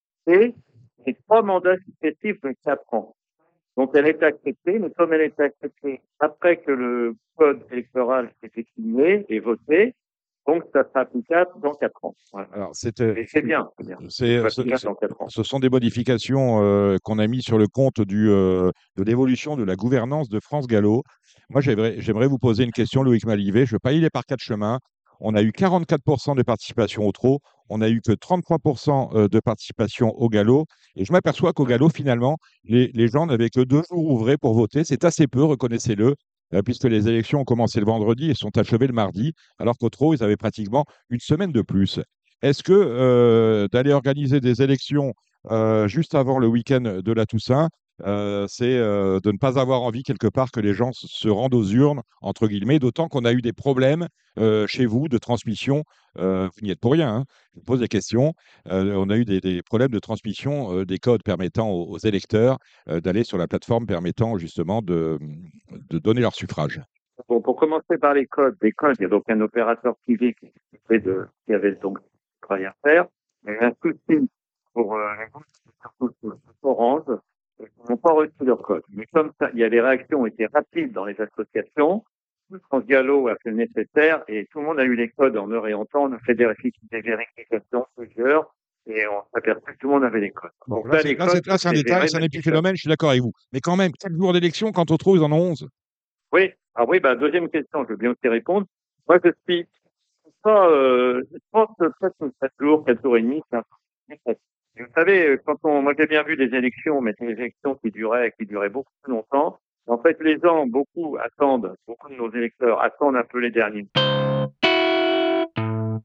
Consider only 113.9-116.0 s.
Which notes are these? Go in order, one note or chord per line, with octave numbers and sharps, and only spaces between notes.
C#2 C5
E4 F#4
A2